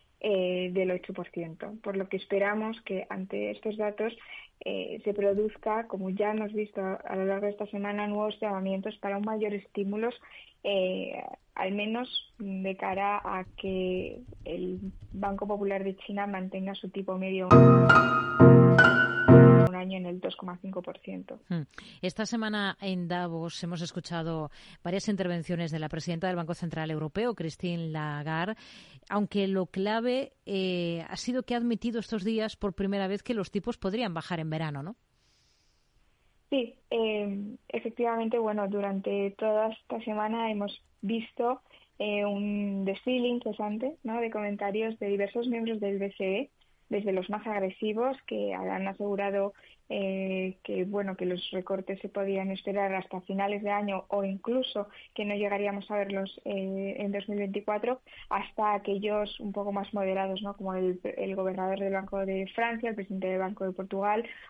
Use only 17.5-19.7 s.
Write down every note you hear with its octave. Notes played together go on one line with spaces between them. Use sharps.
C3 F3 A#3 D#6
F6
D#6
C3 F3 A#3
F#6
F6
C3 F3 A#3